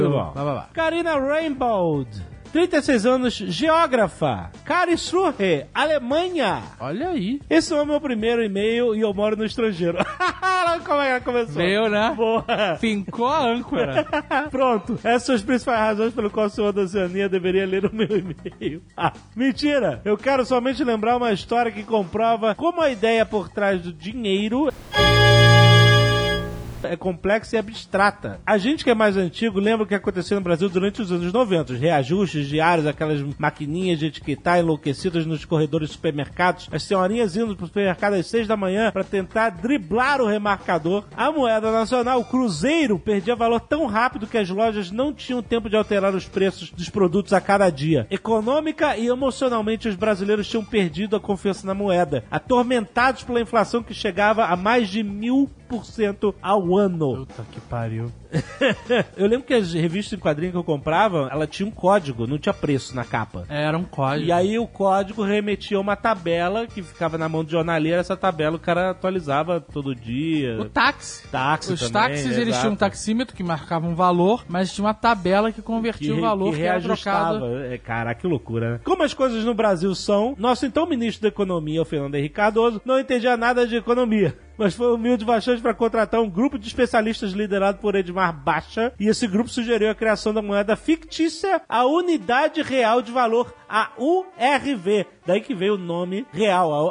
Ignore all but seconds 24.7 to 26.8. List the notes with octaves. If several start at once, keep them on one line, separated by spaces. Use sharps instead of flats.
A#1 G#4 D5 G#6